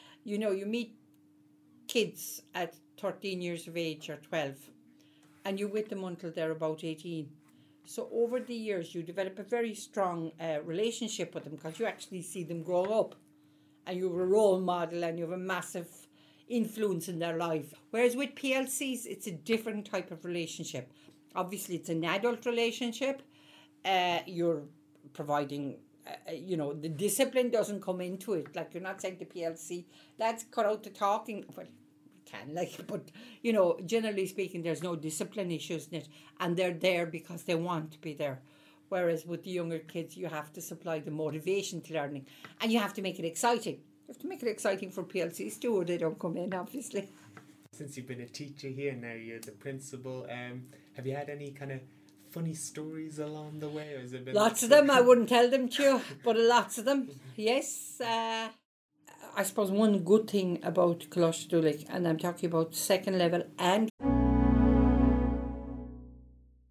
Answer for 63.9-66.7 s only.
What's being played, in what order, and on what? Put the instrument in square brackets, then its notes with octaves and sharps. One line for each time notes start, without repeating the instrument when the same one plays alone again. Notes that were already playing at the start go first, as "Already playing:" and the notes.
[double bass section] B1 A3 B3 C#4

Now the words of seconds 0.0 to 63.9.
You know, you meet kids at 13 years of age or 12 and you're with them until they're about 18. So over the years, you develop a very strong uh, relationship with them because you actually see them grow up and you're a role model and you have a massive influence in their life. Whereas with PLCs, it's a different type of relationship. Obviously, it's an adult relationship. Uh, you're providing, uh, you know, the discipline doesn't come into it. Like you're not saying to PLC, let's cut out the talking. Well, we can, like, but you know, generally speaking, there's no discipline issues in it, and they're there because they want to be there. Whereas with the younger kids, you have to supply the motivation to learning, and you have to make it exciting. You have to make it exciting for PLCs too, or they don't come in, obviously. Since you've been a teacher here, now you're the principal. Um, have you had any kind of funny stories along the way, or has it been Lots of them. I wouldn't tell them to you, but lots of them. Yes. Uh, I suppose one good thing about Coláiste Dhúlaigh, and I'm talking about second level and